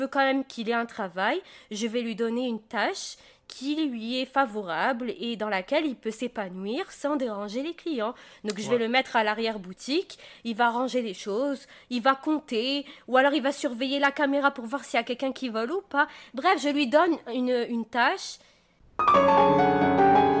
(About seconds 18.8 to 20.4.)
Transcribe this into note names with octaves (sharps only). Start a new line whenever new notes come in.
D#6
D6
F#2 C#5 C#6
A5
G#4 G#5
D3
F#5
F#2 F#5
G4 G5
F#2 G#4 G#5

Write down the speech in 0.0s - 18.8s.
veux quand même qu'il ait un travail, je vais lui donner une tâche qui lui est favorable et dans laquelle il peut s'épanouir sans déranger les clients. Donc je vais le mettre à l'arrière-boutique, il va ranger les choses, il va compter, ou alors il va surveiller la caméra pour voir s'il y a quelqu'un qui vole ou pas. Bref, je lui donne une, une tâche